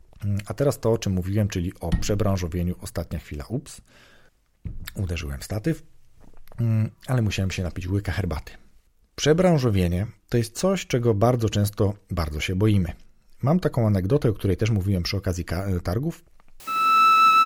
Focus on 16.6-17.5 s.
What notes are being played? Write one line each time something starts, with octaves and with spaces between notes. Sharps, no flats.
E6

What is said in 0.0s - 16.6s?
A teraz to, o czym mówiłem, czyli o przebranżowieniu. Ostatnia chwila, ups, uderzyłem statyw, ale musiałem się napić łyka herbaty. Przebranżowienie to jest coś, czego bardzo często bardzo się boimy. Mam taką anegdotę, o której też mówiłem przy okazji targów